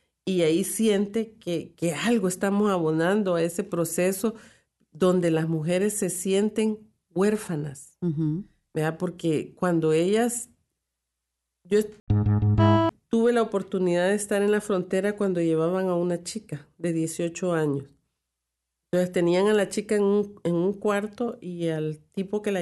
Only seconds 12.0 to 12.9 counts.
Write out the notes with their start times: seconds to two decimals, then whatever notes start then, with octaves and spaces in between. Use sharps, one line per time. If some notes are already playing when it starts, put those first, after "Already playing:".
12.10 G#2
12.26 G#2
12.42 G#2
12.58 G#2 E4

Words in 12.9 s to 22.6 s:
tuve la oportunidad de estar en la frontera cuando llevaban a una chica de 18 años. Entonces tenían a la chica en un, en un cuarto y al tipo que la